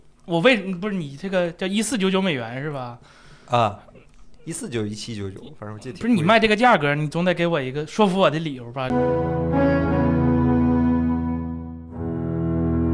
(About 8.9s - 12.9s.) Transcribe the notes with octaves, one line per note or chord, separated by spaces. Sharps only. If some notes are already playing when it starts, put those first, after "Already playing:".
Already playing: E2 C#3 B3
C#4
B3
E2 B2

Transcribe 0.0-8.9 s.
我为不是你这个叫一四九九美元是吧？啊，一四九一七九九，反正我记得挺不是你卖这个价格，你总得给我一个说服我的理由吧？